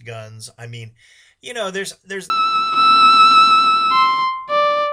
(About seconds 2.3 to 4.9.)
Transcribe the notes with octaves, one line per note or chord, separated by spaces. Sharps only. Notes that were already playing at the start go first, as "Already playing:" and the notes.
Already playing: E6
E6
C6
D5